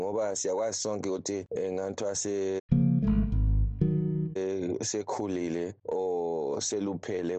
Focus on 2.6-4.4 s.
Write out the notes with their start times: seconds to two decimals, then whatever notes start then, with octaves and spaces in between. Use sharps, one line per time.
2.71 C#3 F3 A#3
3.02 G#1 G2 G#3 A3
3.32 G#1
3.81 D#3 F#3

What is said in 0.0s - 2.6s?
ngoba siyakwazi sonke ukuthi eh, nganthiwa